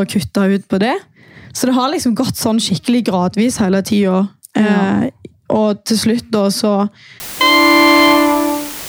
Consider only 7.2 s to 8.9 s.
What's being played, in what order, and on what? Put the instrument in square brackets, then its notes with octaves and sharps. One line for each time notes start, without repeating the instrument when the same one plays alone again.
[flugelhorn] D4 [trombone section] E4 [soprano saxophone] C6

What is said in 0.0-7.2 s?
å kutte ut på det. Så det har liksom gått sånn skikkelig gradvis hele tida. Ja. Eh, og til slutt da så